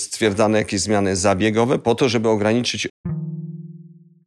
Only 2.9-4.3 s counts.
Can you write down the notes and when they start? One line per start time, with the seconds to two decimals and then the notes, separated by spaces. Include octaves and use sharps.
3.05 D#3 F3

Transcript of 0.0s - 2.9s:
stwierdzane jakieś zmiany zabiegowe, po to, żeby ograniczyć